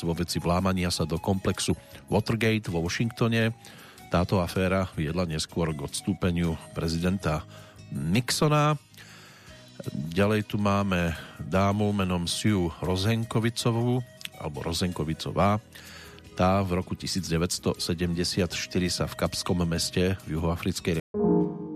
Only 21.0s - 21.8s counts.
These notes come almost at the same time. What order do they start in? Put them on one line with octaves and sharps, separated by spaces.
G#3 A#3 F3 D#3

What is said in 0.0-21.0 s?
vo veci vlámania sa do komplexu Watergate vo Washingtone. Táto aféra viedla neskôr k odstúpeniu prezidenta Nixona. Ďalej tu máme dámu menom Sue Rozenkovicovú, alebo Rozenkovicová, Tá v roku 1974 sa v Kapskom meste v Juhoafrickej